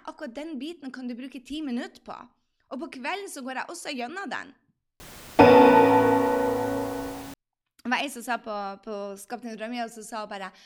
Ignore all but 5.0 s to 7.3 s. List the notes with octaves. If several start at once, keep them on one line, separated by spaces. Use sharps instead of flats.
A1 B3 C#4 A#4 A5 D#7